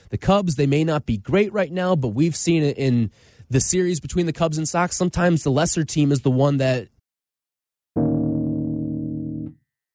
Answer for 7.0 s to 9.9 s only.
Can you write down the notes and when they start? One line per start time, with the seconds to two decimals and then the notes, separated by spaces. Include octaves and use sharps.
7.96 D2 A2 D#3 A#3 C#4 D#4